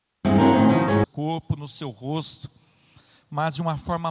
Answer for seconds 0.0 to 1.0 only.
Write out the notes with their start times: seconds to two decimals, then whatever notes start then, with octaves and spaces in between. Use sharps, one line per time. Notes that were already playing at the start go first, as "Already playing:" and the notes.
0.25 E2 G2 G#3 C4
0.38 F#3 G3 A#3 C4 D4 A#4
0.52 A2 D#3 E3 C4 C#4 D#4
0.69 B2 D#3 F3
0.88 G#2 G#4 C#5